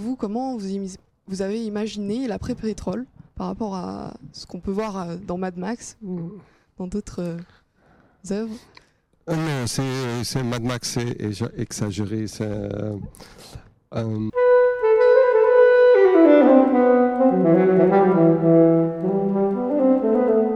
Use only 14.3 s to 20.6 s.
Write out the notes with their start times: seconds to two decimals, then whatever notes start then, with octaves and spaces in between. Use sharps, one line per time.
14.36 B4
14.83 A4
14.99 B4
15.15 C5
15.24 B4
15.33 A4
15.44 B4
15.95 G4
16.05 F#4
16.15 E4
16.25 D4
16.42 B3
16.48 C4
16.72 B3
17.19 C4
17.31 F#3
17.43 E3
17.54 F#3
17.66 F#3
17.78 E3
17.84 F#3
17.90 G3
18.02 F#3
18.14 E3
18.37 E3
19.03 F#3
19.08 G3
19.32 G3
19.55 B3
19.71 D4
19.79 C4
20.02 A3
20.15 B3
20.28 A3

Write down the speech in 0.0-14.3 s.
Vous, comment vous, vous avez imaginé l'après-pétrole par rapport à ce qu'on peut voir euh, dans Mad Max ou dans d'autres euh, œuvres? Euh, Non, c'est c'est Mad Max est, est exagéré. C'est euh,